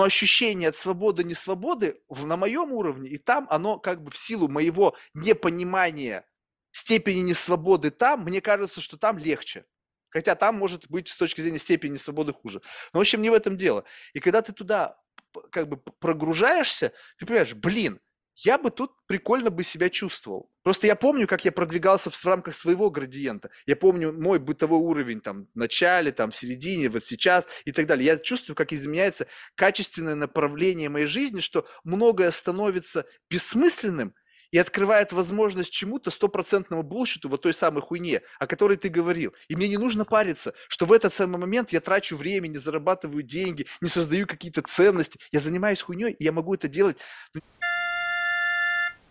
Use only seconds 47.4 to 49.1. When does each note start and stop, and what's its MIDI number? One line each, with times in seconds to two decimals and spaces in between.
47.61 48.87 77
47.61 48.87 93